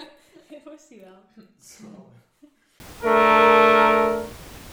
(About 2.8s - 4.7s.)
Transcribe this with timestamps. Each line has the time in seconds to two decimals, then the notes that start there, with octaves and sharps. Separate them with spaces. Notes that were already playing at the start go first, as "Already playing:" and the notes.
3.03 A3 D4 A#4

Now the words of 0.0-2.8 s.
dat was die wel. Zo.